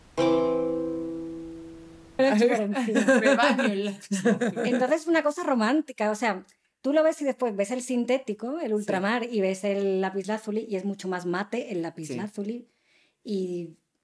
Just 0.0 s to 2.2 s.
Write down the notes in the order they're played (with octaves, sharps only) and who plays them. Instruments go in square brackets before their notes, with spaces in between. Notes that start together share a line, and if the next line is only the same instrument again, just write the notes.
[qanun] E3 C4 G5 D6